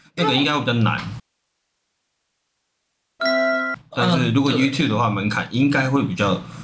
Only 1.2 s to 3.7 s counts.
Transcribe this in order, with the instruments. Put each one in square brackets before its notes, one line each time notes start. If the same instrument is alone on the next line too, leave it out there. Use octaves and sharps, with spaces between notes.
[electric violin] C4 E5 [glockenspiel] F6 B6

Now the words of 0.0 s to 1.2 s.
那个应该会比较难，